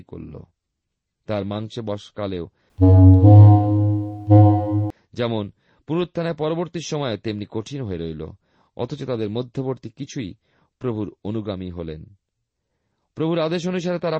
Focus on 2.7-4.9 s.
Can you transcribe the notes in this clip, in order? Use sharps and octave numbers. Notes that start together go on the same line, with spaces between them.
F#2
G#2
G#2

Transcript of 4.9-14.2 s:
যেমন পুনরুত্থানের পরবর্তী সময়ে, তেমনি কঠিন হয়ে রইল। অথচ তাদের মধ্যবর্তী কিছুই প্রভুর অনুগামী হলেন। প্রভুর আদেশ অনুসারে তারা